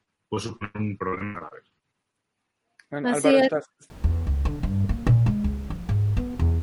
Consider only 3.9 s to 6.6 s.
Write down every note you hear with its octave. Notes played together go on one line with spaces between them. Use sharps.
E2
C#2
D3
G2
A#3
A#2
G#3
C#2
F3
G#2
B3
E2